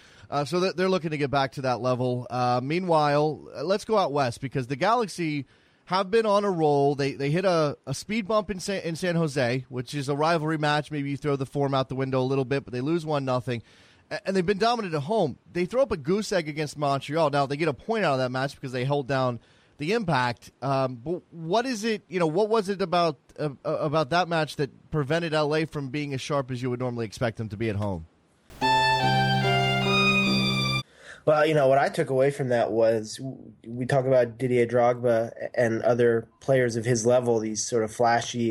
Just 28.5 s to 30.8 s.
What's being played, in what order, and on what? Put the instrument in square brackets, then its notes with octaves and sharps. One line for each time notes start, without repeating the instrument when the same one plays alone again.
[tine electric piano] C3 [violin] A5
[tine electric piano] C2 [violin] G5
[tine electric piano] G3 [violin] F5
[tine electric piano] G3 [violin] D#6
[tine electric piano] C2 [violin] D6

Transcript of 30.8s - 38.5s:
Well, you know, what I took away from that was we talk about Didier Drogba and other players of his level, these sort of flashy